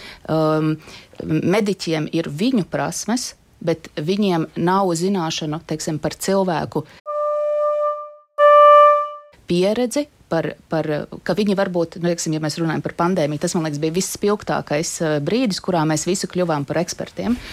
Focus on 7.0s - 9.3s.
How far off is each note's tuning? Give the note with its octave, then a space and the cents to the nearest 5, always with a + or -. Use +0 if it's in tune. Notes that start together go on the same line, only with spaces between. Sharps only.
D5 +20
D5 +5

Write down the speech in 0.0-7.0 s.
Um, mediķiem ir viņu prasmes, bet viņiem nav zināšanu teiksim, par cilvēku